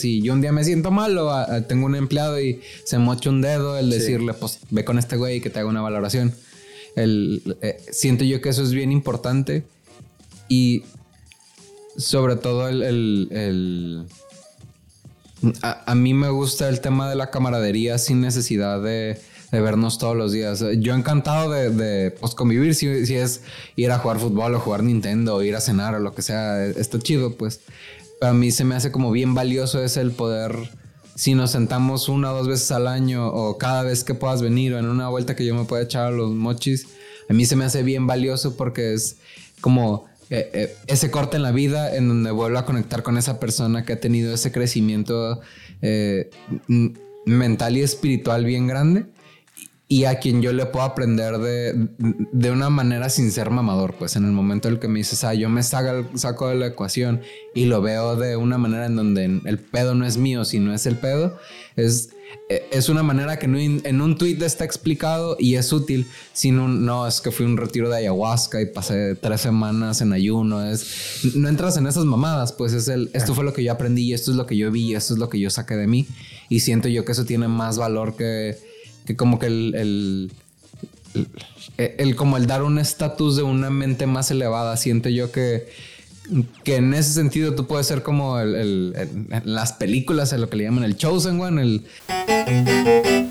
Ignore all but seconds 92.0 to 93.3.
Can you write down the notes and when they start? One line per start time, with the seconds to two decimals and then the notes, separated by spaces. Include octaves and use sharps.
92.09 F#3
92.28 A3 C#4
92.47 B2
92.66 G3 B3 D#4
92.85 A#2
93.04 G3 B3 E4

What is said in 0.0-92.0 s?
Si yo un día me siento mal o tengo un empleado y se mocha un dedo, el decirle, pues ve con este güey y que te haga una valoración. El, eh, siento yo que eso es bien importante y sobre todo el a, mí me gusta el tema de la camaradería sin necesidad de, vernos todos los días. Yo encantado de, pues, convivir, si, es ir a jugar fútbol o jugar Nintendo o ir a cenar o lo que sea, está chido, pues. A mí se me hace como bien valioso es el poder, si nos sentamos una o dos veces al año o cada vez que puedas venir o en una vuelta que yo me pueda echar a los mochis, a mí se me hace bien valioso porque es como eh, eh, ese corte en la vida en donde vuelvo a conectar con esa persona que ha tenido ese crecimiento eh, mental y espiritual bien grande y a quien yo le puedo aprender de, de, una manera sin ser mamador, pues en el momento en el que me dices, ah, yo me saco, saco de la ecuación y lo veo de una manera en donde el pedo no es mío, sino es el pedo, es, es una manera que en un tweet está explicado y es útil, sin un, no, es que fui un retiro de ayahuasca y pasé tres semanas en ayuno, es, no entras en esas mamadas, pues es el, esto fue lo que yo aprendí y esto es lo que yo vi, esto es lo que yo saqué de mí y siento yo que eso tiene más valor que que como que el, el, como el dar un estatus de una mente más elevada, siento yo que, que en ese sentido tú puedes ser como el, las películas, en lo que le llaman el chosen one, el,